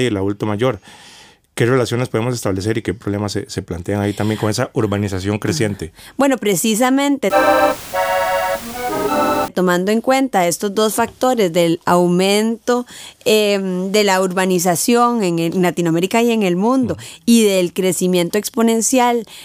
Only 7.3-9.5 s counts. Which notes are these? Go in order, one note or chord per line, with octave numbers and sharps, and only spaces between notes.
F#2 D#4 C5 D5 G5 E6
C#5 E5 F#5 A#5
A#3
B3 F#5
F#2 C3 D#4 G#4
D2 G#2 C4 D4 E6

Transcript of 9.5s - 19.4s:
tomando en cuenta estos dos factores del aumento em, de la urbanización en, Latinoamérica y en el mundo y del crecimiento exponencial